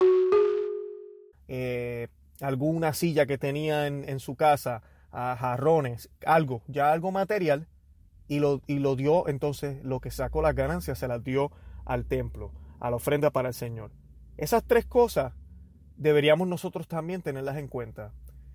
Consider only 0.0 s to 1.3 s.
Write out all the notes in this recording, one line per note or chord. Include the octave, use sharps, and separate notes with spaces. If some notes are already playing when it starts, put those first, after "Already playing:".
F#4
G#4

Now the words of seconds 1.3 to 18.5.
eh, alguna silla que tenía en, en su casa, jarrones, algo, ya algo material y lo, y lo dio, entonces lo que sacó las ganancias se las dio al templo, a la ofrenda para el Señor. Esas tres cosas deberíamos nosotros también tenerlas en cuenta.